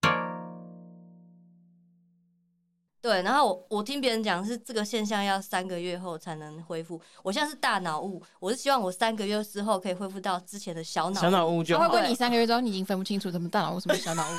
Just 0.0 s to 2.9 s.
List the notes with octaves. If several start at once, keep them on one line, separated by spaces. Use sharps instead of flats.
F3 A#3 D#4 A#4 C#5 D5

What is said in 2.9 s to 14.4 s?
对，然后我我听别人讲是这个现象要三个月后才能恢复。我现在是大脑雾，我是希望我三个月之后可以恢复到之前的小脑小脑雾就好。会不会你三个月之后你已经分不清楚什么大脑雾什么小脑雾？